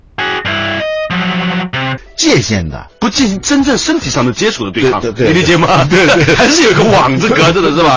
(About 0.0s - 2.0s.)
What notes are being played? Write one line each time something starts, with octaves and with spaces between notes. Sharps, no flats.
F#4 G#4
G2 E4
D#5
F3 F#3
C3